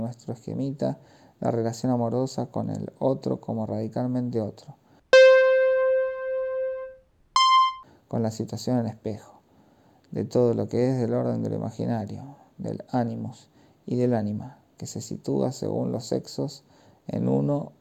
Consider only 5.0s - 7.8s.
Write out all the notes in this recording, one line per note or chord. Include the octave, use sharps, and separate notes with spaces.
C5
C6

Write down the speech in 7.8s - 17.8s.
con la situación en espejo, de todo lo que es del orden del imaginario, del ánimos y del ánima, que se sitúa según los sexos en uno